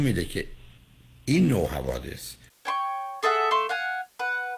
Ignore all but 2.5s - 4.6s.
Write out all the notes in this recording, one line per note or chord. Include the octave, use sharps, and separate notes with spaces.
C#5 G5 C6 C#6
G#4 A4 E5 F#5
A3 E5 F5 C6
F5 F#5 G#5
B4 F#5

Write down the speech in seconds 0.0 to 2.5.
میده که این نوع حوادث